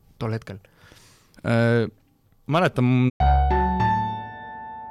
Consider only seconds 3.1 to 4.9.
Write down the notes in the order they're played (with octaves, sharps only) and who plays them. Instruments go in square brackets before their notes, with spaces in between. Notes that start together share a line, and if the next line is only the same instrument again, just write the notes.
[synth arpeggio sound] C#2 [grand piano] F#5
[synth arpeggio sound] F#3 [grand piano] A5
[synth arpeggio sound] A2 [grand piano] A5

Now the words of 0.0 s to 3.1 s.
tol hetkel äh,? mäletan,